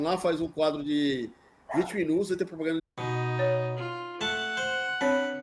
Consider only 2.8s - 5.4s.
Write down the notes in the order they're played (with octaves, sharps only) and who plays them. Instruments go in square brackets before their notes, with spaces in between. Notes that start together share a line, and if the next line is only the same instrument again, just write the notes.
[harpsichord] B2 [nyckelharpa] D#4
[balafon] C#5
[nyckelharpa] F4
[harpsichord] A3 A5 [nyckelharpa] F#5
[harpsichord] C5
[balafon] C4 D4 C#5 [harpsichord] B4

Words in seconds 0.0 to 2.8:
lá, faz um quadro de 20 minutos e tem propaganda